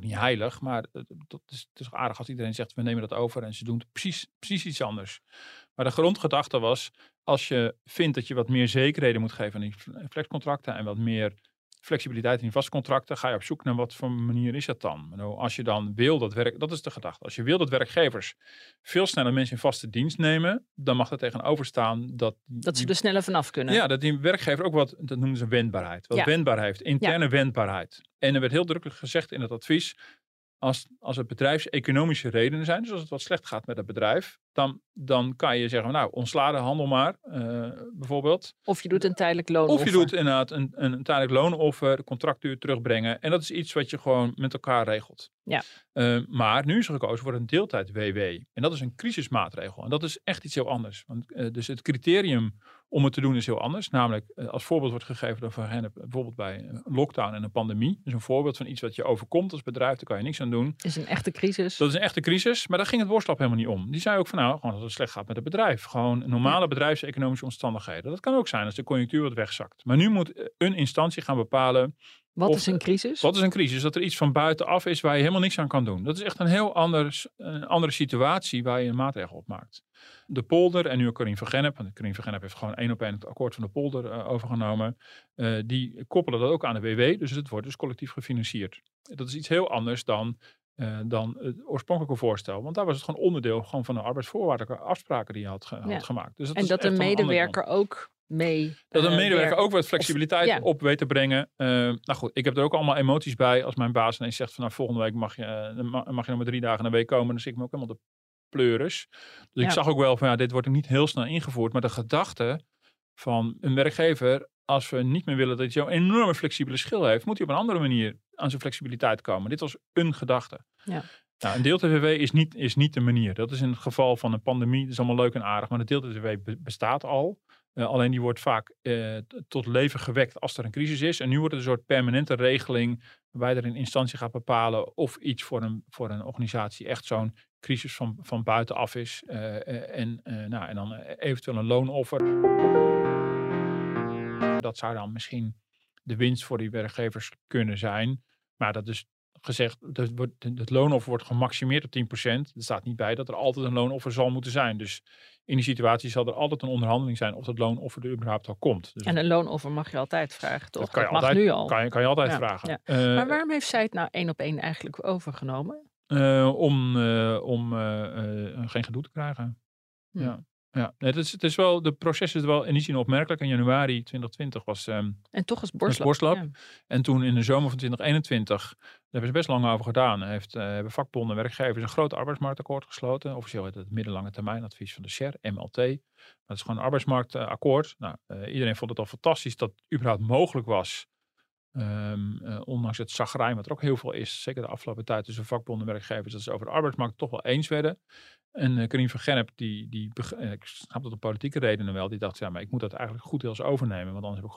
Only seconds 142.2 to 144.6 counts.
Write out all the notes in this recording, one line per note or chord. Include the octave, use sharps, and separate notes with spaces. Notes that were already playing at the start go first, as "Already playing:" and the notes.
Already playing: C3 F4
G4
F3 D#4 G4
A#4
C3
F3 D#4
A#2
A#3 G4 D#5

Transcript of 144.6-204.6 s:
Dat zou dan misschien de winst voor die werkgevers kunnen zijn. Maar dat is gezegd, dat wordt, het loonoffer wordt gemaximeerd op 10%. Er staat niet bij dat er altijd een loonoffer zal moeten zijn. Dus in die situatie zal er altijd een onderhandeling zijn of dat loonoffer er überhaupt al komt. Dus En een loonoffer mag je altijd vragen, toch? dat kan je mag altijd, nu al. Kan je, kan je altijd Ja, vragen. ja. Eh, Maar waarom heeft zij het nou één op één eigenlijk overgenomen? eh, om eh, om geen gedoe te krijgen. Hm. Ja. Ja, nee, het, is, het is wel, de proces is wel in die zin opmerkelijk. In januari 2020 was ehm, En toch. Borstlap. Ja. En toen in de zomer van 2021, daar hebben ze best lang over gedaan, heeft, eh, hebben vakbonden en werkgevers een groot arbeidsmarktakkoord gesloten. Officieel heet het middellange termijnadvies van de SHER, MLT. Maar het is gewoon een arbeidsmarktakkoord. Nou, eh, iedereen vond het al fantastisch dat het überhaupt mogelijk was. Ehm, eh, ondanks het zagrijn, wat er ook heel veel is, zeker de afgelopen tijd tussen vakbonden en werkgevers, dat ze over de arbeidsmarkt toch wel eens werden. En uh, Karim van Gennep, die, die, eh, ik snap dat de politieke redenen wel, die dacht, ja, maar ik moet dat eigenlijk goed deels overnemen, want anders heb ik